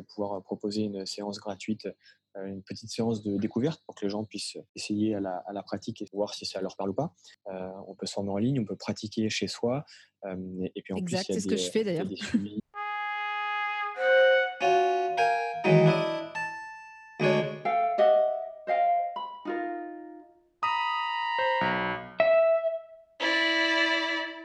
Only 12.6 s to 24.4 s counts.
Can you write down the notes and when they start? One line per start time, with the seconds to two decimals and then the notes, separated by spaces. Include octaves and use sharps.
12.76 G#4
13.97 C5 F#5
14.61 C#4 F4 F#4
15.18 A#4 F5 G5 G#5
15.64 D#3 E3 F#3 G#3 D#4
15.86 D4 E4 D#5
16.35 A5
17.20 D2 G#3 D4 C#5
17.65 A4 E5 F5 G5
17.98 G4 D#5 E5 F#5
18.67 C5 D#5 F5 G5
19.16 B5
19.45 D#4 F4 A#4
20.63 A#5 B5 D#6
21.39 C5
21.61 B1
22.20 E5
23.20 E4 D5